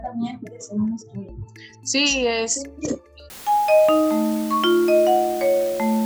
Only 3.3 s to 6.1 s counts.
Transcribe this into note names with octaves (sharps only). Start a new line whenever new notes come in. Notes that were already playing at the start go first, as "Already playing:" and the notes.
G#5
D#5
D#4
A3
C#6
F4
D#5
F#5
C#5
A3